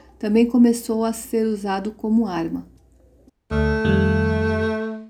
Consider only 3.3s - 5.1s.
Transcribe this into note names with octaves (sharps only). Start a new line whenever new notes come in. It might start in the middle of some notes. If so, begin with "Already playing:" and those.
D2 A3
F2 D#3 G3